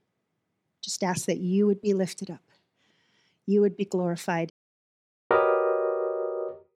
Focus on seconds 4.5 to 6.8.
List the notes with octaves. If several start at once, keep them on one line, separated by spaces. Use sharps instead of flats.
F#4 G4 A#4 B4 C#5 D#5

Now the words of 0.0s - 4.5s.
Just ask that you would be lifted up. You would be glorified.